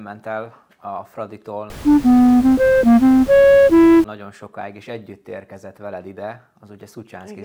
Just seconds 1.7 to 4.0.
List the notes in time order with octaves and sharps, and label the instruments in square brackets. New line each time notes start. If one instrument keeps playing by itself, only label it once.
[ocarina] D4
B3
C4
C5
A#3
C4
C#5
E4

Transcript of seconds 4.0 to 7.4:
nagyon sokáig, és együtt érkezett veled ide, az ugye Szucsánszki